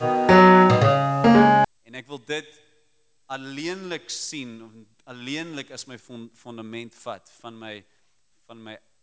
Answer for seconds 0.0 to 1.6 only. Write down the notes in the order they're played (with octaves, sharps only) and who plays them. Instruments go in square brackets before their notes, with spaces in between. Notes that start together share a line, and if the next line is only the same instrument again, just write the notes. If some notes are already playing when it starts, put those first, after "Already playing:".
Already playing: [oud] B2 D#3
[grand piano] F#3
[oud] B2
C#3
[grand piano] A#3
G#3